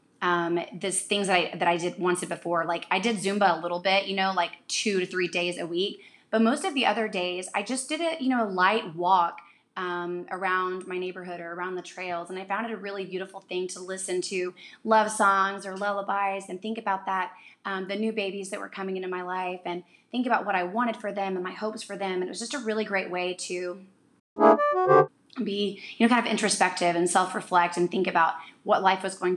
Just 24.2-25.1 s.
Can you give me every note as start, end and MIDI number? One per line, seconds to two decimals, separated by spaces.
24.39 24.52 57
24.39 24.52 58
24.39 24.52 62
24.39 24.52 64
24.39 24.52 68
24.58 24.72 74
24.74 24.85 66
24.87 25.00 50
24.87 25.00 51
24.87 25.00 66
24.87 25.00 67
24.87 25.00 72